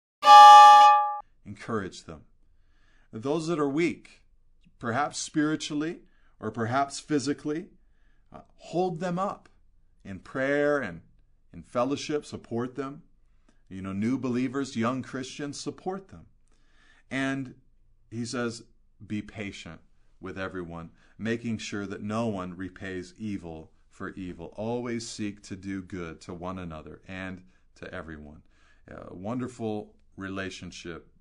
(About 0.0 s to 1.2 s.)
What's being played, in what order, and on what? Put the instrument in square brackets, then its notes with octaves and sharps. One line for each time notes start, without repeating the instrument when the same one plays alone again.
[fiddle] D5 G#5